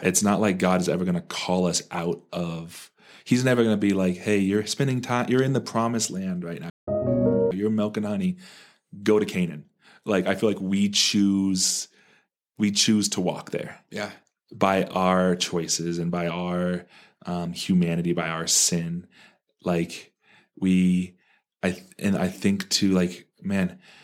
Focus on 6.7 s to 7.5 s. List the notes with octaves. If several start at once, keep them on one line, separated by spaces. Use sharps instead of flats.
C#2 D#5
B2
C#5
G3
A#4